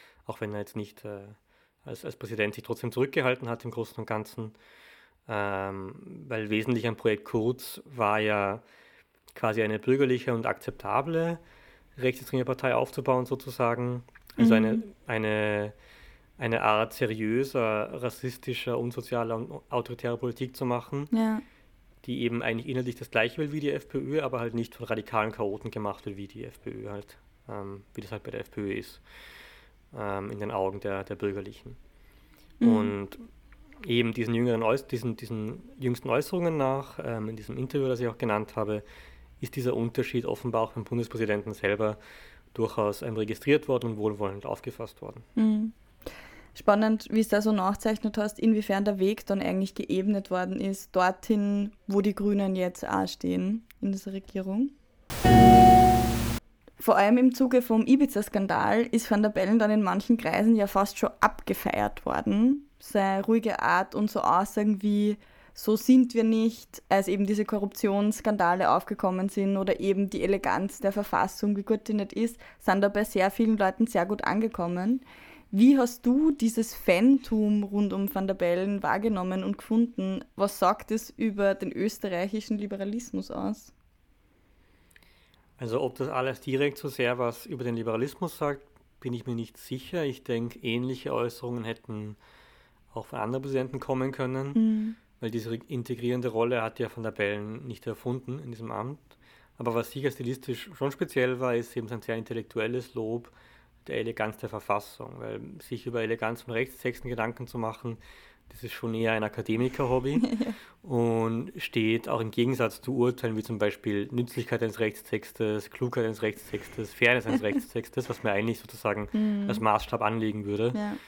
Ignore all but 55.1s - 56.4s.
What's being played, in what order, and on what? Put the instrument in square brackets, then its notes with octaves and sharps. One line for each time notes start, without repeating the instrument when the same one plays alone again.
[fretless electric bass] C2 A#2 [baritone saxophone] F#4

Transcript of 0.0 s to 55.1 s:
auch wenn er jetzt nicht äh, als, als Präsident sich trotzdem zurückgehalten hat im Großen und Ganzen. Ähm, weil wesentlich am Projekt Kurz war ja quasi eine bürgerliche und akzeptable rechtsextreme Partei aufzubauen, sozusagen. Also mhm. eine, eine eine Art seriöser, rassistischer, unsozialer und autoritärer Politik zu machen, ja. die eben eigentlich inhaltlich das gleiche will wie die FPÖ, aber halt nicht von radikalen Chaoten gemacht wird wie die FPÖ halt, ähm, wie das halt bei der FPÖ ist, ähm, in den Augen der, der Bürgerlichen. Mhm. Und eben diesen, jüngeren Äuß diesen, diesen jüngsten Äußerungen nach, ähm, in diesem Interview, das ich auch genannt habe, ist dieser Unterschied offenbar auch beim Bundespräsidenten selber durchaus ähm, registriert worden und wohlwollend aufgefasst worden. Mhm spannend, wie es da so nachzeichnet hast, inwiefern der Weg dann eigentlich geebnet worden ist, dorthin, wo die Grünen jetzt auch stehen in dieser Regierung.